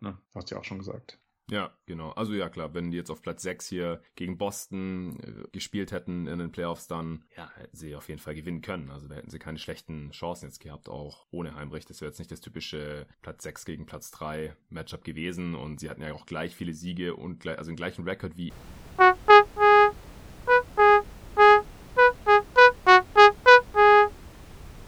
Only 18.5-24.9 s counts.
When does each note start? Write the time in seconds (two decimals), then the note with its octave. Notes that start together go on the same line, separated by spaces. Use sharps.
19.00 F#4
19.29 G#4
19.59 G#4
20.48 B4
20.78 G#4
21.38 G#4
21.98 B4
22.27 G#4
22.57 B4
22.87 F#4
23.17 G#4
23.46 B4
23.76 G#4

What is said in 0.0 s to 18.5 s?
Ne? Hast du ja auch schon gesagt. Ja, genau. Also ja klar, wenn die jetzt auf Platz 6 hier gegen Boston äh, gespielt hätten in den Playoffs, dann ja, hätten sie auf jeden Fall gewinnen können. Also da hätten sie keine schlechten Chancen jetzt gehabt, auch ohne Heimrecht. Das wäre jetzt nicht das typische Platz 6 gegen Platz 3 Matchup gewesen. Und sie hatten ja auch gleich viele Siege und gleich, also den gleichen Rekord wie